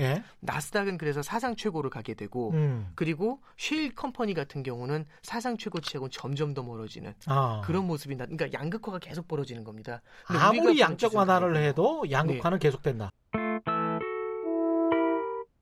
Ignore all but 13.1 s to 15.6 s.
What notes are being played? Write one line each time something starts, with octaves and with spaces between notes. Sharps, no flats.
A3 F4
E3 A3 E6
F#4 A4
E4
G4 A#4 B5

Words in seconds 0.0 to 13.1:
예. 나스닥은 그래서 사상 최고를 가게 되고 음. 그리고 쉐일 컴퍼니 같은 경우는 사상 최고치하고는 점점 더 멀어지는 아. 그런 모습이 나. 그러니까 양극화가 계속 벌어지는 겁니다. 아무리 양적 완화를 해도 양극화는 계속된다.